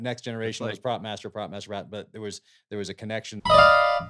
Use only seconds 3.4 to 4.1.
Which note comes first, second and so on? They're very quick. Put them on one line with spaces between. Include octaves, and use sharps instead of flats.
B5 D#5 D5 F5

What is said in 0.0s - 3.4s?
next generation was prop master, prop master, prop, but there was there was a connection